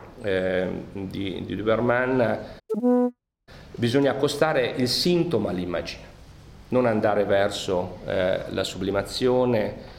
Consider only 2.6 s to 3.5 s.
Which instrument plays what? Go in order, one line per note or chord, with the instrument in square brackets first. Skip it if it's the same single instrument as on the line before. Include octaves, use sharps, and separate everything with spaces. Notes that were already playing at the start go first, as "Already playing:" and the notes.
[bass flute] A4
G#3
B3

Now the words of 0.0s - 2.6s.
eh, di, di Lieberman,